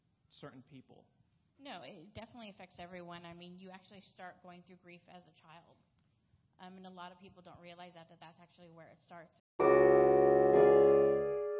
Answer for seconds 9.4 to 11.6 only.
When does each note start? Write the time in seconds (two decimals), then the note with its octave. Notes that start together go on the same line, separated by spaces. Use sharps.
9.60 C#2 F#4 D6
10.53 G#4 D5 F5